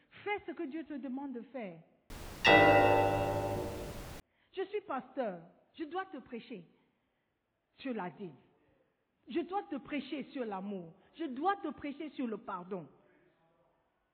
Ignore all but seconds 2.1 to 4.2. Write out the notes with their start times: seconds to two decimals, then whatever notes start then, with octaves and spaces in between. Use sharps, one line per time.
2.45 G#1 G2 E5 A5 A#5